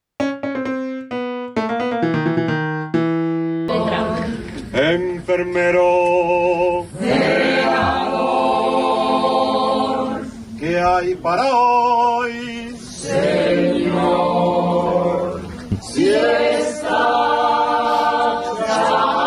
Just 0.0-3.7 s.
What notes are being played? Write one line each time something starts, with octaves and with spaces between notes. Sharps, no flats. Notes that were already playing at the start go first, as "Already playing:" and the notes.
C#4
C#4
C4
C4
B3
A3
A#3
B3
A#3
E3
D#3
E3
E3
D#3
E3